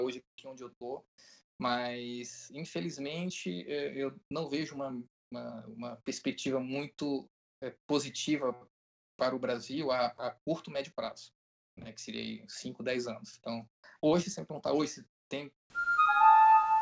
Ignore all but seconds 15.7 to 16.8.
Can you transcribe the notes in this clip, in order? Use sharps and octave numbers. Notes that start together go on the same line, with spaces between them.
F6
F6
D#6
G#5
A5